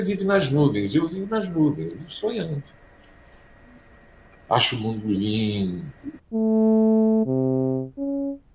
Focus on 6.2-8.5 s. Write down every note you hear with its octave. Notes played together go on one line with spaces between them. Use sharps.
A3
C3
C#4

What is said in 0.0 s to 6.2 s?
vive nas nuvens. Eu vivo nas nuvens, eu vivo sonhando. Acho o mundo lindo,